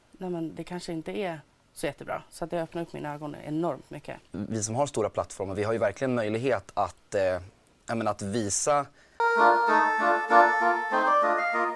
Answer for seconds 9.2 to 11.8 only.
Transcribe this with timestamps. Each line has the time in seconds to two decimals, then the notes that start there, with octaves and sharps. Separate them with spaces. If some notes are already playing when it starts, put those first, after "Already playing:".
Already playing: A#4
9.36 A3 D4 F4
9.67 A3 D#4 A4
9.98 A3 D4 F4
10.29 A#3 D4 F4 A4
10.61 A#3 F4
10.91 A3 C4 D#4 C5
11.07 D5
11.22 A3 D4 F4 D#5
11.38 F5
11.53 A#3 F4 D#5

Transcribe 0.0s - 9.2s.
nej men det kanske inte är så jättebra. Så att det öppnar upp mina ögon enormt mycket. Vi som har stora plattformar, vi har ju verkligen möjlighet att, eh, menar, att visa